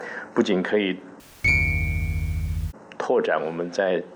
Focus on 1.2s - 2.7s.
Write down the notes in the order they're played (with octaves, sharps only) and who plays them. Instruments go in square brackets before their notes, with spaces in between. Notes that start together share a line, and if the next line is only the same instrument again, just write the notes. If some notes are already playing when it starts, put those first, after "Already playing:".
[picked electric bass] F#1 D#2 [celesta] C#7 D7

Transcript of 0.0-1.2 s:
不仅可以